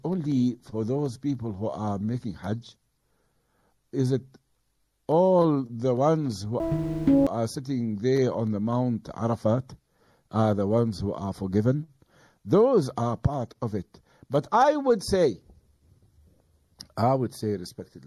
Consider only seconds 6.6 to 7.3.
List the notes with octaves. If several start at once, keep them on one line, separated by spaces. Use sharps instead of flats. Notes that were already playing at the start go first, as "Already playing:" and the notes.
Already playing: E4
D#3
C#4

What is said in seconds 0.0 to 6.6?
only for those people who are making Hajj? Is it all the ones who